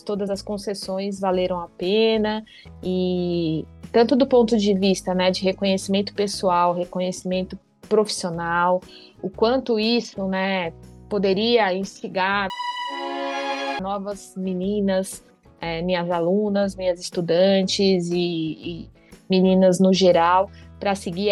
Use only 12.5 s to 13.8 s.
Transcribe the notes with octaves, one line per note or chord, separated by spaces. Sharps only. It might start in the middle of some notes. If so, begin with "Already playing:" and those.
Already playing: B5
C#4 F4 G#4
G#5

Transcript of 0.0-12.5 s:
todas as concessões valeram a pena e tanto do ponto de vista, né, de reconhecimento pessoal, reconhecimento profissional, o quanto isso, né, poderia instigar